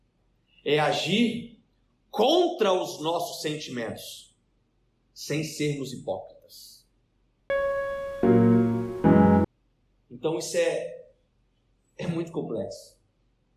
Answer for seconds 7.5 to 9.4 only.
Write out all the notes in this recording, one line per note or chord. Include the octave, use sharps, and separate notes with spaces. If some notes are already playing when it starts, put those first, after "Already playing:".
Already playing: C#5
A#2 F#3 A#3
F#2 E3 G#3